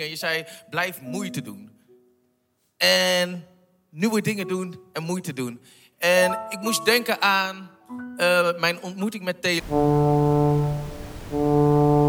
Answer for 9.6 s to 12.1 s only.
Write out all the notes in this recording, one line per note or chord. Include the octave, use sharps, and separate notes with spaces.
D3
D3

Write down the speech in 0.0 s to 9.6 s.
En je zei, blijf moeite doen. En nieuwe dingen doen en moeite doen. En ik moest denken aan uh, mijn ontmoeting met T.